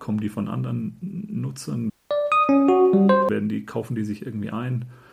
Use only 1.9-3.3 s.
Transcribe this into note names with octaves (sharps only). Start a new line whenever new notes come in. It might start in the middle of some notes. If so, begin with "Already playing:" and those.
D5
D#6
C#4
F#4
G3
C5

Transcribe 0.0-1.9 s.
Kommen die von anderen Nutzern?